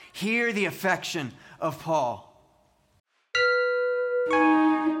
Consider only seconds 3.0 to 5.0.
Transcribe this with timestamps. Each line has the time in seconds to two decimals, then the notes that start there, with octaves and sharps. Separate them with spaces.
3.35 B4 F6 B6
4.31 D#4 G#5 C#6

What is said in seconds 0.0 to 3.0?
hear the affection of Paul.